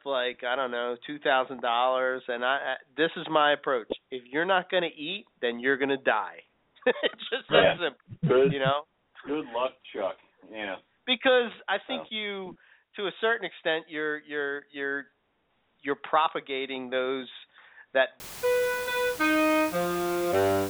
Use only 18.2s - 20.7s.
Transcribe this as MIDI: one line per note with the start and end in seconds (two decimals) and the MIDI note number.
18.44 18.82 71
18.87 19.10 71
19.20 19.65 63
19.73 20.32 53
20.33 20.64 43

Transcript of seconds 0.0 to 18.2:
like i don't know two thousand dollars and i this is my approach if you're not going to eat then you're going to die it's just that Yeah. simple Good. you know Good luck, Chuck. Yeah. because i think Oh. you to a certain extent you're you're you're you're propagating those that